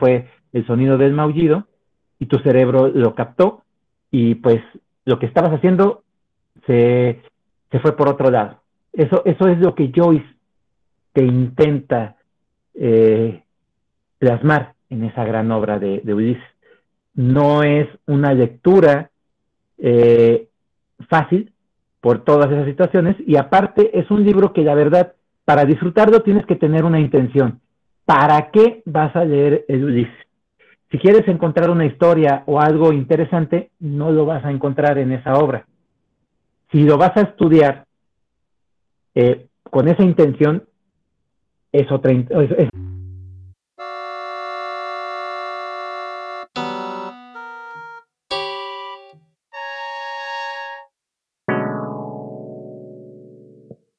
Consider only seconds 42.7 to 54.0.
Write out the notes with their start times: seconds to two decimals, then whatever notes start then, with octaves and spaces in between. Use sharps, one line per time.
42.73 F#2 C#4
43.79 F#4 D5 F5 E6
46.56 F#3 G3 B3 E6
47.35 A#4
48.31 G4 C#5 B5 D6
49.55 C#5 G#5 A#5
51.48 B2 D3 F#3 G#3 A3 C#4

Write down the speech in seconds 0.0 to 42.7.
fue el sonido del maullido y tu cerebro lo captó y pues lo que estabas haciendo se, se fue por otro lado. Eso, eso es lo que Joyce te intenta eh, plasmar en esa gran obra de, Ulises. No es una lectura eh, fácil por todas esas situaciones y aparte es un libro que la verdad, para disfrutarlo tienes que tener una intención. ¿Para qué vas a leer el Ulises? Si quieres encontrar una historia o algo interesante, no lo vas a encontrar en esa obra. Si lo vas a estudiar eh, con esa intención, es otra, es,